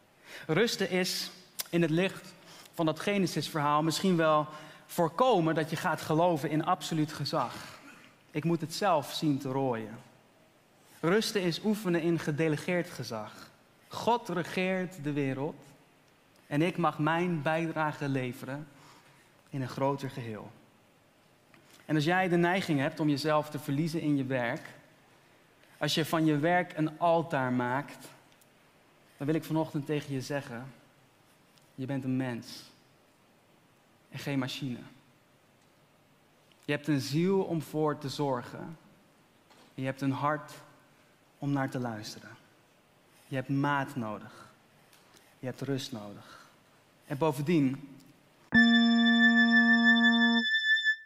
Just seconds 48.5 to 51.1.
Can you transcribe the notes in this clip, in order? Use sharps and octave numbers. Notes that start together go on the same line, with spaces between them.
A#3 A6